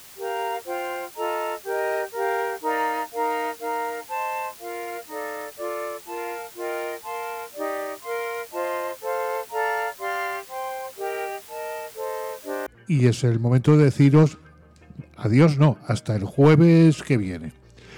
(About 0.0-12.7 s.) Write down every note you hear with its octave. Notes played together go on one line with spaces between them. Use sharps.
G4 A#4 F5 A#5
F4 C5 G5
F4 A4 D#5 A#5
G4 A#4 D#5
G4 A#4 F5
D#4 A#4 D5 F5
D#4 A#4 F5
D#4 A#4 F5
C5 D#5 A5 C6
F4 A#4 F5
D#4 A4 D5 F5
F4 A4 D5
F4 A#4 F5 A5
F4 A#4 D#5 G5
A#4 F5 A5 C6
D#4 G4 D5
A#4 F5 C6
F4 C5 D#5 A5
A4 C5 F5
A4 D5 F5 A#5
G4 D5 F5 C6
C5 G5 C6
G4 A#4 D#5 G5
A#4 D#5 A5
A4 C5 D#5
D4 G4 C5 D#5